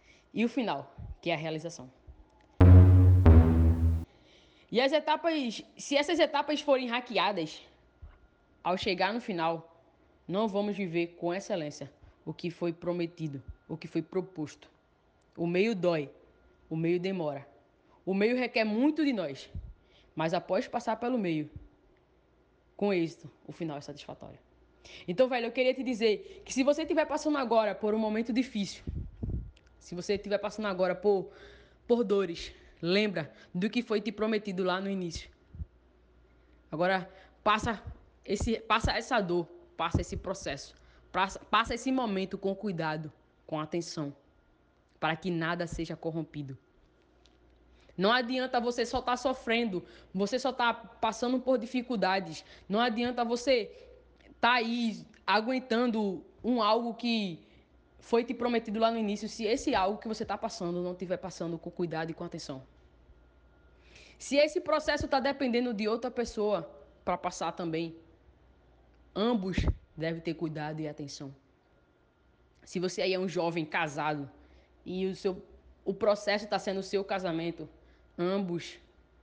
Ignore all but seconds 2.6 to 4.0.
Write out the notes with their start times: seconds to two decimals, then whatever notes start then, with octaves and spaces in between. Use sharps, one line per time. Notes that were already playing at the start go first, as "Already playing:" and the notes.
2.61 F#2
3.26 E2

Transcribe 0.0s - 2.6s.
e o final, que é a realização.